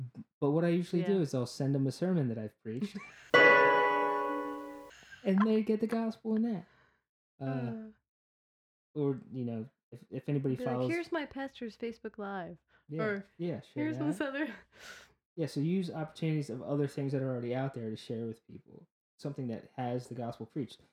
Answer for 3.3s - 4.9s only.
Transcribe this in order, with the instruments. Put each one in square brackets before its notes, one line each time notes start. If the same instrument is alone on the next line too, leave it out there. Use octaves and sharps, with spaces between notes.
[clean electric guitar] D4 G#4 C#5 [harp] B4